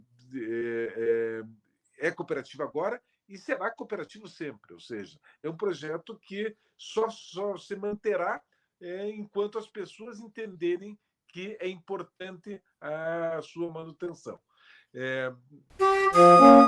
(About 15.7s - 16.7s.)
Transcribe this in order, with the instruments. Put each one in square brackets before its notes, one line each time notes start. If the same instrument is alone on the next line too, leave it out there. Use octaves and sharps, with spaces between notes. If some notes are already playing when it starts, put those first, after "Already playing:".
[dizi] G4
[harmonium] F3 [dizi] D#6
[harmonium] A#3 C#4